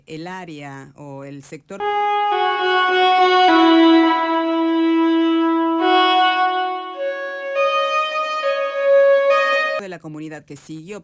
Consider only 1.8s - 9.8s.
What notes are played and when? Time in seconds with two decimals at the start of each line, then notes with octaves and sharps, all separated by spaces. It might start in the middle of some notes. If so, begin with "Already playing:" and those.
Already playing: G#4
2.32 F#4
2.61 F#4
2.90 F#4
3.20 F#4
3.48 E4
4.07 E4
5.80 F#4
6.97 C#5
7.56 D#5
8.13 D#5
8.43 C#5
8.72 C#5
9.30 D#5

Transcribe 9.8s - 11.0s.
de la comunidad que siguió